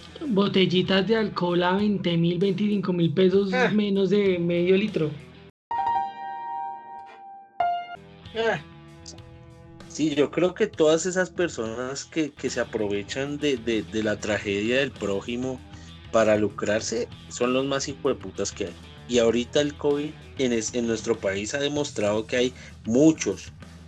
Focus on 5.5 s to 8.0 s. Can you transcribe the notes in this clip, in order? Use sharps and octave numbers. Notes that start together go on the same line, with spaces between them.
A#5
G5
A#5
G5
F5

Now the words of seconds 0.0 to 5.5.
Botellitas de alcohol a 20 mil, 25 mil pesos Ah. menos de medio litro.